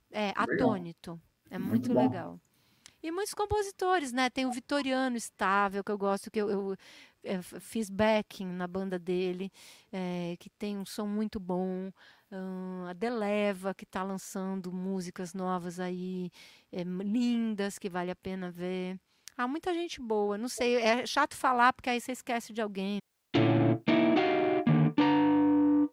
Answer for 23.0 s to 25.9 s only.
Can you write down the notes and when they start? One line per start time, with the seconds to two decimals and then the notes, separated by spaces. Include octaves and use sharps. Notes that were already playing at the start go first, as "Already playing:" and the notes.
23.35 A#2 D3 A3 C#4 E4 F4
23.88 A#3 D#4 E4
24.16 D#4 F#4 G4 D#5 F5
24.67 D3 D#3 A#3
24.98 D4 B4 A#5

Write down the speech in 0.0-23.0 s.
É, Legal. Atônito. É Muito muito legal. E muitos compositores, né? Tem o Vitoriano Estável, que eu gosto, que eu, eu, eh, fiz backing na banda dele, eh, que tem um som muito bom. Ahn, a Deleva, que está lançando músicas novas aí, eh, lindas, que vale a pena ver. Há muita gente boa, não sei, é chato falar porque aí você esquece de alguém,